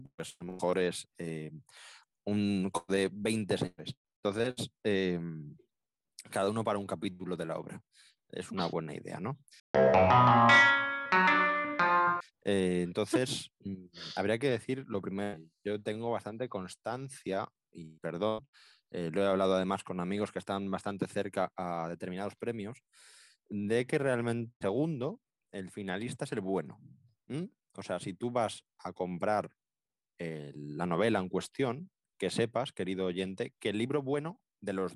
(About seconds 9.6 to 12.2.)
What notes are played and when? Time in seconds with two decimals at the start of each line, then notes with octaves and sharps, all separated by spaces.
9.74 C2
9.94 F#2
10.10 B2
10.27 A#2
10.49 C#4
11.12 F#3
11.28 D4
11.79 F3